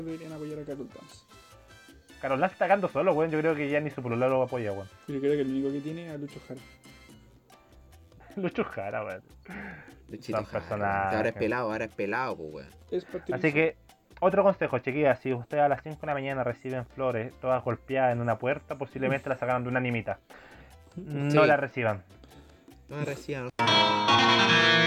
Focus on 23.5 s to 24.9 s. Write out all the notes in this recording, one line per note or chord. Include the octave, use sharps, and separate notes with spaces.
A#2
G#2 E4
A#2 C#4
C4
E4
G3
E3